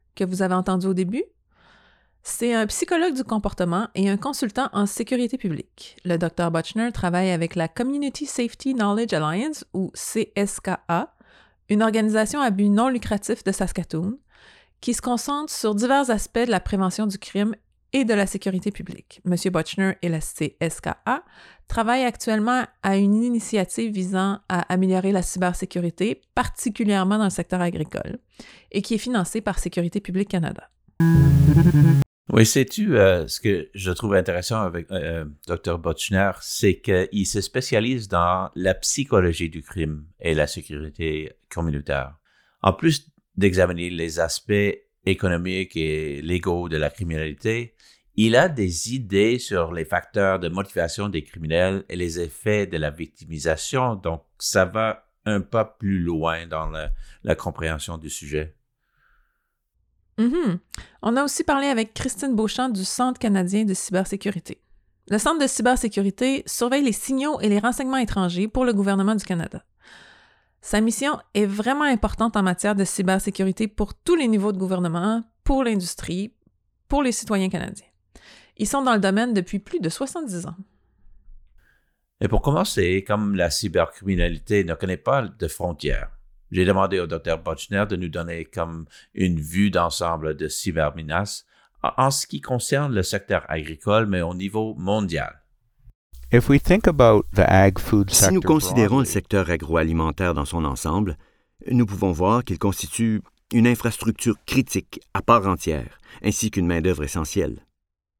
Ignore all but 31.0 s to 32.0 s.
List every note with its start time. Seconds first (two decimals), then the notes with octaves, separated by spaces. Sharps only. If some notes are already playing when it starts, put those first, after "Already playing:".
Already playing: E3
31.14 E1 E2 C#3
31.48 D3
31.56 E3
31.65 F3
31.74 D3
31.81 C#3 E3